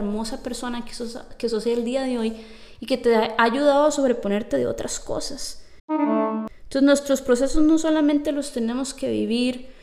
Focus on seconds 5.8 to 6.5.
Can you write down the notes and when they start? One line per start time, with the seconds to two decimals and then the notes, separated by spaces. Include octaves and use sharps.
5.90 D#4
5.98 D4
6.07 A3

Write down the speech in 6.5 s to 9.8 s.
Entonces nuestros procesos no solamente los tenemos que vivir,